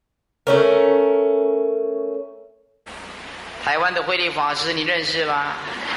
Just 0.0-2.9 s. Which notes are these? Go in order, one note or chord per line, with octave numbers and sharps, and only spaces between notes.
A3 C#4 A#4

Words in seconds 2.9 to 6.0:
台湾的慧律法师，你认识吗？